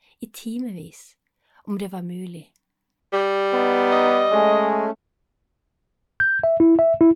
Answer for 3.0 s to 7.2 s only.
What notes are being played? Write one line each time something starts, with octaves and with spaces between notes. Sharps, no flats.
G3
B3 D#4
D#5
G#3 A3 C#4
G6
E5
E4
E5
E4